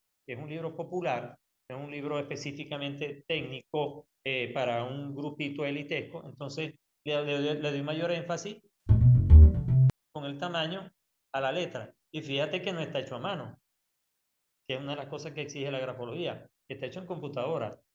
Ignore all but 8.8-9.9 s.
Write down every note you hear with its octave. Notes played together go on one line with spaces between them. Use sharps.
G#2
B2
F#1
D#2
G3
D3
C3